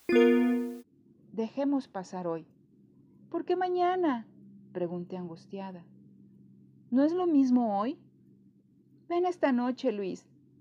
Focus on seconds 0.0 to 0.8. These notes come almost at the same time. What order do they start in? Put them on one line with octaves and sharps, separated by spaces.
F4 B3 A#4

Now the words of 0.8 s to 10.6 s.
Dejemos pasar hoy. ¿Por qué mañana? pregunté angustiada. ¿No es lo mismo hoy? Ven esta noche, Luis.